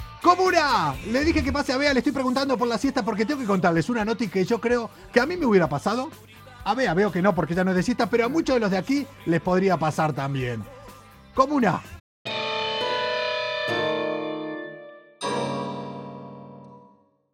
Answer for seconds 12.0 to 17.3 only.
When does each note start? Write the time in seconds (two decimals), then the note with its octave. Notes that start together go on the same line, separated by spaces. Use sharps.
12.27 A3 D5 D#5
12.81 B4
13.68 D#3 A3 F4
15.21 C#2 G2 C#3 A#3 G4 D#6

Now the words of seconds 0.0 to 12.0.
¡Comuna! Le dije que pase a Bea, le estoy preguntando por la siesta porque tengo que contarles una noti que yo creo que a mí me hubiera pasado. A Bea veo que no porque ya no es de siesta, pero a muchos de los de aquí les podría pasar también. Comuna,